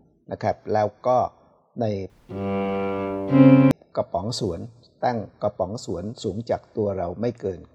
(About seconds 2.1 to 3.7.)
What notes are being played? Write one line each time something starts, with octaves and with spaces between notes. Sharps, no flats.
G2
C#3 C4